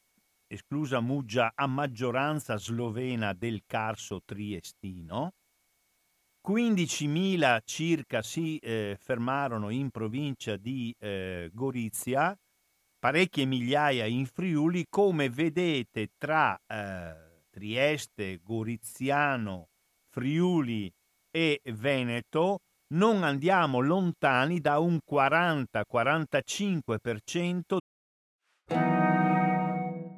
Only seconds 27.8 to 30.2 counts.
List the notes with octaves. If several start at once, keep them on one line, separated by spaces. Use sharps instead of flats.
D#3 E3 F#3 B3 D#4 F#5